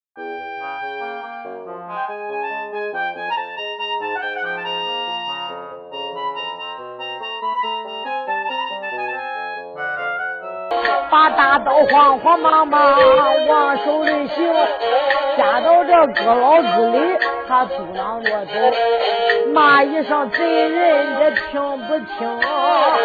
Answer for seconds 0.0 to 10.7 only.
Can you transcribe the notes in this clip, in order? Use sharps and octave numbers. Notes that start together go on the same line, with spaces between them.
E2 G5
E2
C#3
C#3
A#3
A#3
F#2
F3
G#3
G5
G#3 G#5
C#3 G#5
A5
G#3
G#3 G#5
F2 G5
F2 G#5
A#5
F2 A5
G#3 A#5
G#3 A#5
G#2 A5
F#5
G#2 G5
F#5
F3 G5
A5
G#2 A#5
A#3
F3
C#3
F2
F2
C#3 A#5
E3 B5
F2 A#5
C4 A#5
B2
C4 A#5
A3 A#5
A3 B5
B5
A3 A#5
G3 A#5
C4 G#5
G3 A5
A5
C4 A#5
B5
A#5
G3
A5
B2
G#5
A5
C4
G#5
F2
F2
D3 F#5
F2 F5
F2 F#5
F#3 E5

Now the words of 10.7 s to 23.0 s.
刀慌慌忙忙往手里行，下到这阁老子里，他嘟囔着走，骂一声贼人，这听不清，